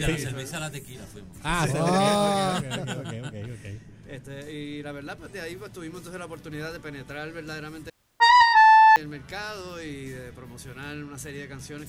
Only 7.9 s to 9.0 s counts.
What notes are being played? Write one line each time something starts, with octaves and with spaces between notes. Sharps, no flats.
A#5
B5
A#5
A5